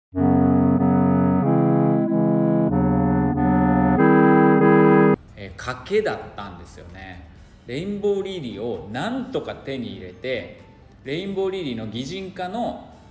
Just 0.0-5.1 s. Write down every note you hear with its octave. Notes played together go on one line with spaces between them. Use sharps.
F#2 C#3 F#3 B3
F#2 C#3 F#3 B3
C#3 E3 G#3 C4 E4
C#3 E3 G#3 C4 E4
D#2 C#3 F#3 B3 D4
D#2 C#3 F#3 B3 D4
D#3 G3 C4 E4 G#4
D#3 G3 C4 E4 G#4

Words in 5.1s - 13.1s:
え賭けだったんですよね。レインボーリリーをなんとか手に入れてレインボーリリーの擬人化の